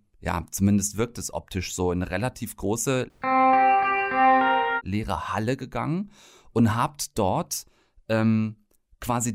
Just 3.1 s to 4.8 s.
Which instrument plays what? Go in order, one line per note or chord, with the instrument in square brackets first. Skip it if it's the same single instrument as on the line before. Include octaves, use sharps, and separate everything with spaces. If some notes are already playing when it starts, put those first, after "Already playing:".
[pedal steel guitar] C4
G4
G4
C4
A#4